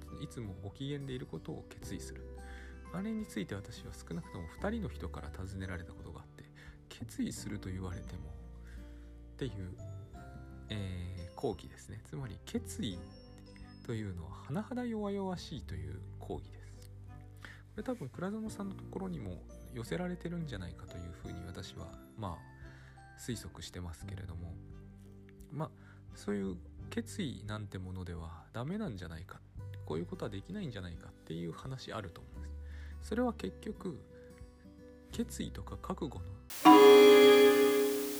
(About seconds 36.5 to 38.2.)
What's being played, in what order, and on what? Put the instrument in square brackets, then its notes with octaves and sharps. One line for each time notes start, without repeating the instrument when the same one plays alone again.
[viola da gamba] C4 D4 G#4 [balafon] D#4 F#5 B5